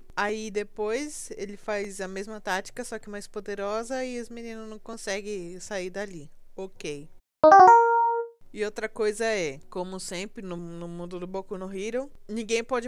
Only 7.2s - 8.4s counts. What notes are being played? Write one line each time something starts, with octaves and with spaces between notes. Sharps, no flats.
D#4
G4
F#4
A#4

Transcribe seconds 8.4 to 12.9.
E outra coisa é, como sempre no, no mundo do Boku no Hero, ninguém pode